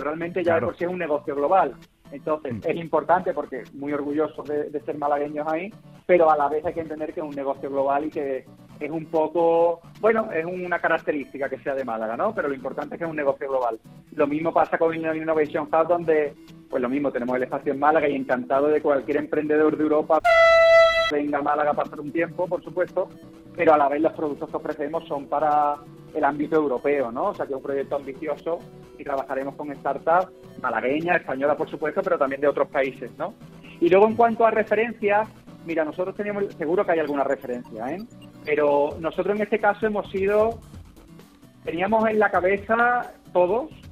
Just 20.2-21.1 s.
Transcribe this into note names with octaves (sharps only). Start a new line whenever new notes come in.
F5
E5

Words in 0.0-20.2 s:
realmente ya por sí es un negocio global. Entonces, es importante porque muy orgulloso de, de ser malagueños ahí, pero a la vez hay que entender que es un negocio global y que es un poco, bueno, es una característica que sea de Málaga, ¿no? Pero lo importante es que es un negocio global. Lo mismo pasa con Innovation Hub, donde, pues lo mismo, tenemos el espacio en Málaga y encantado de cualquier emprendedor de Europa